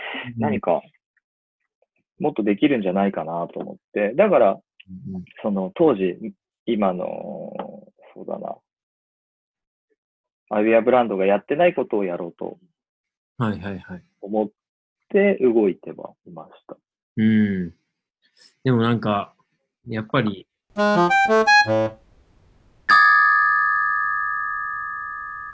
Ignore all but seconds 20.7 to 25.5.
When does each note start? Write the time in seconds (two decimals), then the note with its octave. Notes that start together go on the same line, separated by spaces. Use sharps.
20.78 G#3
20.96 F3
21.10 G5
21.28 A3
21.47 G#5
21.67 A2
22.89 D6 D#6 G#6 A6